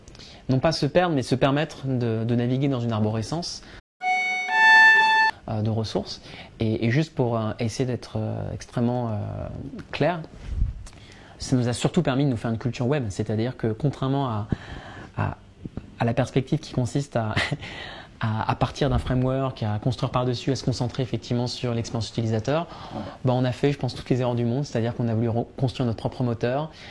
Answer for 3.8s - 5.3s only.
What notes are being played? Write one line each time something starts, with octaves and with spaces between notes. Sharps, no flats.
F#5
A5
A5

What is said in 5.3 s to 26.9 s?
euh, de ressources. Et, juste pour euh, essayer d'être euh, extrêmement clair, ça nous a surtout permis de nous faire une culture web. C'est-à-dire que contrairement à, à la perspective qui consiste à à, partir d'un framework, à construire par-dessus, à se concentrer effectivement sur l'expérience utilisateur, bah, on a fait, je pense, toutes les erreurs du monde, c'est-à-dire qu'on a voulu construire notre propre moteur,